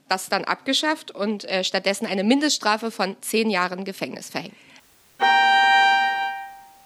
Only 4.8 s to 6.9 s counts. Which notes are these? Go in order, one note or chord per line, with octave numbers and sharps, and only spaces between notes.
G5 A#5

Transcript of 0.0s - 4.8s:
das dann abgeschafft und äh, stattdessen eine Mindeststrafe von zehn Jahren Gefängnis verhängt.